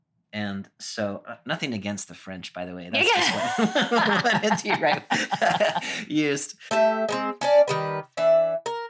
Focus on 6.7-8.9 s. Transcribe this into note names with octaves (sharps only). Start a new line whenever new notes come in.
A3 G4 E5
G#3 B3 C4
C#4 D4 D5
D#3 G3 B4
E3 D4 E5
A#4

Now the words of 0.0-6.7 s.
And so, uh, nothing against the French, by the way. That's just what. Wright used.